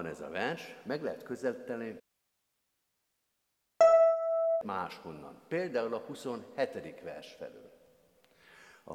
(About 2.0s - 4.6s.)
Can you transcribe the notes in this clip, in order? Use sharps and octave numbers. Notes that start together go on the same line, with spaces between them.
E5